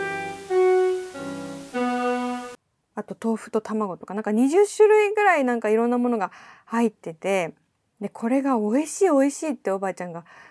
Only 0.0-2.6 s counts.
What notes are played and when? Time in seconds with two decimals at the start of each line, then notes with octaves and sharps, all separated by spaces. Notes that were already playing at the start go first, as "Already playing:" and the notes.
Already playing: F#2 E3 G4
0.49 F#4
1.12 G2 E3 C#4
1.74 B3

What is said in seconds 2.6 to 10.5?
あと豆腐と卵とか、なんか20種類ぐらいなんかいろんなものが 入ってて、で、これが美味しい美味しいっておばあちゃんが